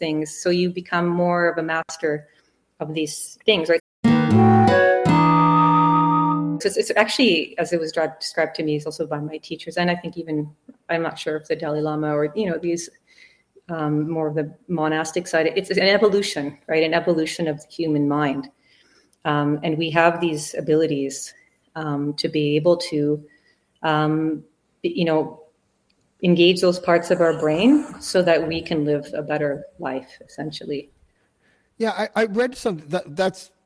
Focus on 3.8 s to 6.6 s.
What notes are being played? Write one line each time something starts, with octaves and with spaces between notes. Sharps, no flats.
D#3 A#3 B4
A2 F#4 G5
F#4 B4 C#5 F#5
E3 D4 A#5 D6 D#6